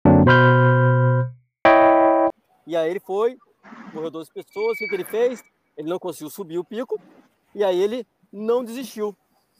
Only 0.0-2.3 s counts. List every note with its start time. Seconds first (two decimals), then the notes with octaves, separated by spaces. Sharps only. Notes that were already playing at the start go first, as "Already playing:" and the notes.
0.05 F#2 D3 F#3 A#3 C4 D4
0.26 B2 C5 B5 F6 G6
1.65 E4 C#5 D#5 E5 G5 B5